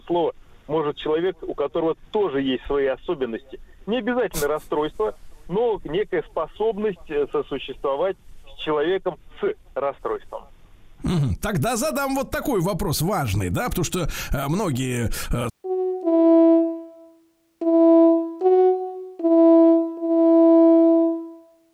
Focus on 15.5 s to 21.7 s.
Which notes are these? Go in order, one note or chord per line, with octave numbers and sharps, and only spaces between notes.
F#4
E4
E4
F#4
E4
E4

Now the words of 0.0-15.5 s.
слова может человек, у которого тоже есть свои особенности. Не обязательно расстройство, но некая способность э, сосуществовать с человеком с расстройством. Тогда задам вот такой вопрос важный, да, потому что э, многие, э,